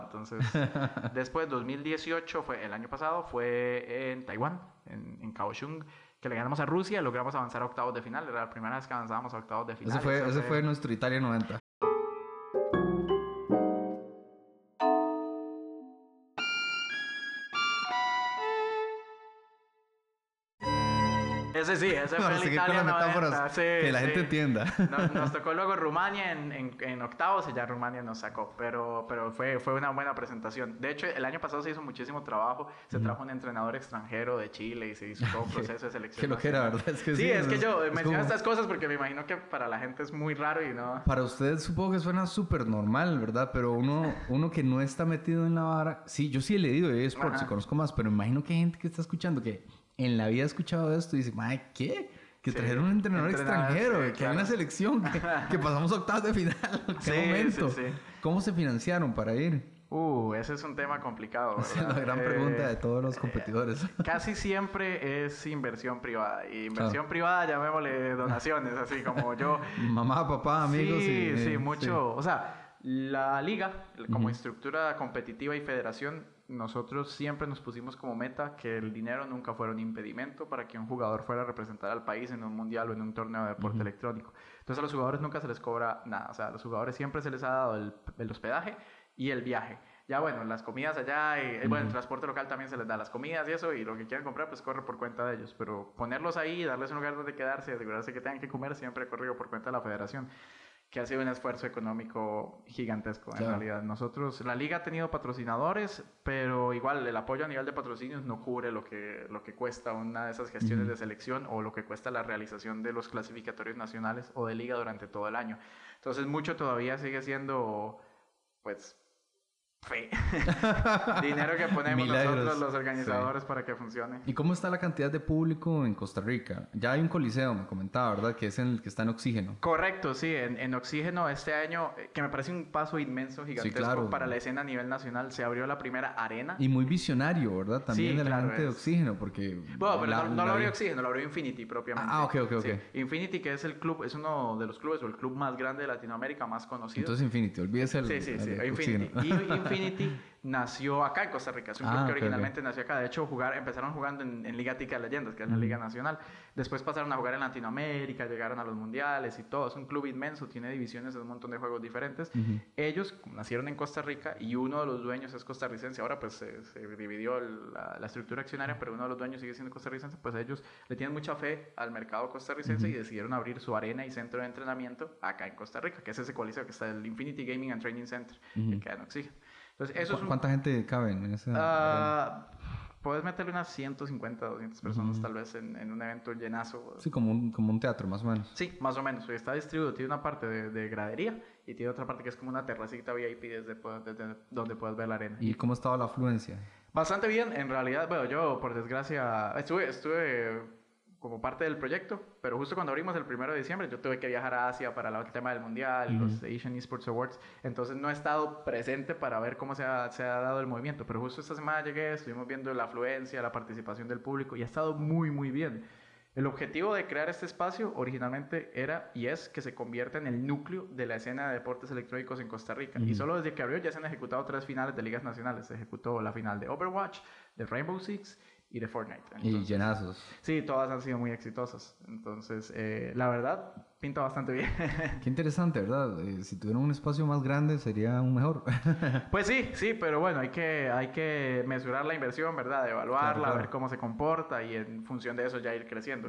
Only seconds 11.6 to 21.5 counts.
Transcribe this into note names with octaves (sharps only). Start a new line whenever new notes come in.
G#4 A4 B5 D6 D#6
G4 G#4 C5 D5
C2 F3 F#4 C#6 G#6
G4 C6 F#7
G3 A3 D#4 C5 D#5 F#5
C4 D#4 A4 E5 F#5 A#5
F6 D7
G#6
D6 F6
F#5 B5
A4
D2 A2 D3 C5 B5